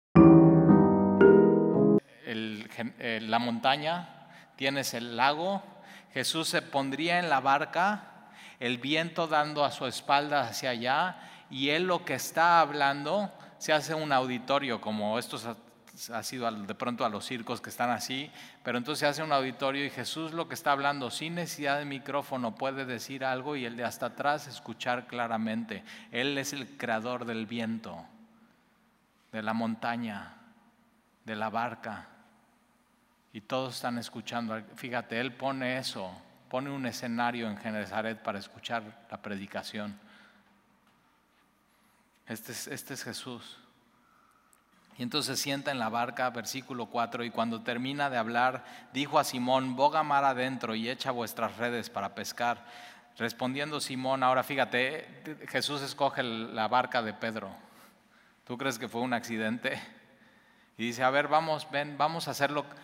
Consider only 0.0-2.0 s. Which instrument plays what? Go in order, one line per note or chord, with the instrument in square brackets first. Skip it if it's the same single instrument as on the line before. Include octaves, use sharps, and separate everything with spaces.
[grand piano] E2 D#3 G3 C#4 [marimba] E4
[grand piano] G2 G3 B3 D#4
[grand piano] E3 G#3 B3 D#4 A#4 [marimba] G4
[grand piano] C#3 E3 G#3